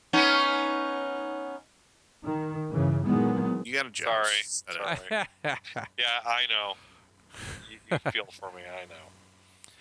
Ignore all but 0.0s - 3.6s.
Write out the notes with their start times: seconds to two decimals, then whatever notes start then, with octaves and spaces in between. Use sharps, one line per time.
0.13 B3 C#4 D#4
2.23 D#3
2.71 G2 C#3 E3
3.04 A#2 D#3 E3 F#3 G#3 B3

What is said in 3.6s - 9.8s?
You got to job. Sorry. Set up. Sorry. Yeah, I know. You, you feel for me, I know.